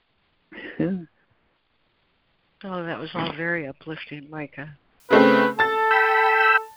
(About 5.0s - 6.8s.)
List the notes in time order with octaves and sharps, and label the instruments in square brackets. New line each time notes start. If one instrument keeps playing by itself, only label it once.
[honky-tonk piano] C#3 A3 C4 [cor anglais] B4
[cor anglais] A4 [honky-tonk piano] A5 A6
[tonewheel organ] G5 B5 E6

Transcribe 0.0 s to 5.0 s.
oh, that was all very uplifting, Micah.